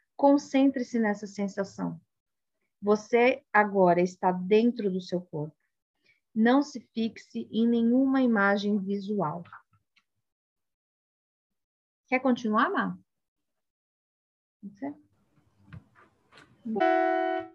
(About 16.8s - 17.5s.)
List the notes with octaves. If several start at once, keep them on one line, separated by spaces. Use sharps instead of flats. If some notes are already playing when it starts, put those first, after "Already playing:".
Already playing: E4 F#4